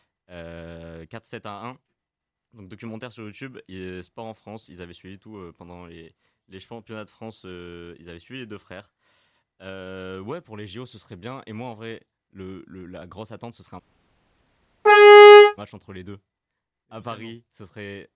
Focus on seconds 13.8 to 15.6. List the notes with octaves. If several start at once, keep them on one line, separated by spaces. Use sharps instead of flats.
G#4